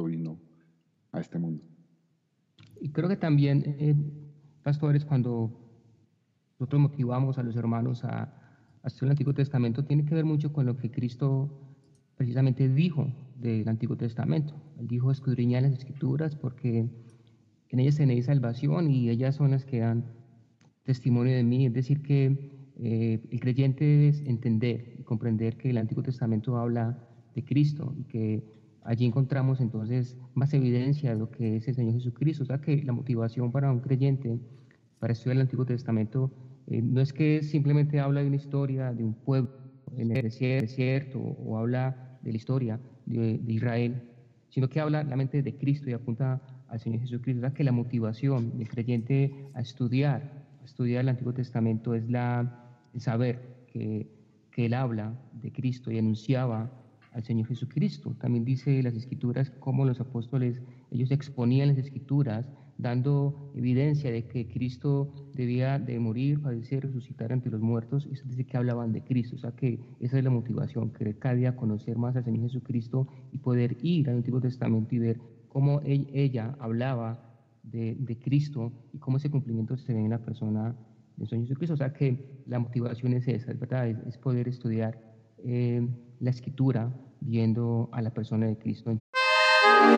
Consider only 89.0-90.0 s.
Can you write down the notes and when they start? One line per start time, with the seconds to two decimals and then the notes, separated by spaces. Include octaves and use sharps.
89.15 C5 D#5 A5 A#5
89.63 A#3 D4 G4 G#4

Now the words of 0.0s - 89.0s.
vino a este mundo. Y creo que también, eh, pastores, cuando nosotros motivamos a los hermanos a, a estudiar el Antiguo Testamento, tiene que ver mucho con lo que Cristo precisamente dijo del Antiguo Testamento. Él dijo escudriñar las escrituras porque en ellas tenéis salvación y ellas son las que dan testimonio de mí. Es decir, que eh, el creyente debe entender y comprender que el Antiguo Testamento habla de Cristo y que allí encontramos entonces más evidencia de lo que es el Señor Jesucristo. O sea que la motivación para un creyente para estudiar el Antiguo Testamento eh, no es que simplemente habla de una historia de un pueblo en el desierto o habla de la historia de, Israel, sino que habla realmente de Cristo y apunta al Señor Jesucristo. O sea, que la motivación del creyente a estudiar, a estudiar el Antiguo Testamento es la, saber que, que Él habla de Cristo y anunciaba al Señor Jesucristo. También dice las Escrituras cómo los apóstoles, ellos exponían las Escrituras dando evidencia de que Cristo debía de morir, padecer, resucitar ante los muertos, es decir, que hablaban de Cristo, o sea que esa es la motivación, querer cada día conocer más al Señor Jesucristo y poder ir al Antiguo Testamento y ver cómo ella hablaba de, Cristo y cómo ese cumplimiento se ve en la persona del Señor Jesucristo, o sea que la motivación es esa, es verdad, es, poder estudiar eh, la escritura viendo a la persona de Cristo en